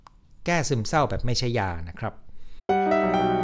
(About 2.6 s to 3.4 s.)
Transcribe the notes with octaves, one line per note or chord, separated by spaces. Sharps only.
G3 F#5
D#4
E5
B1
G5
B2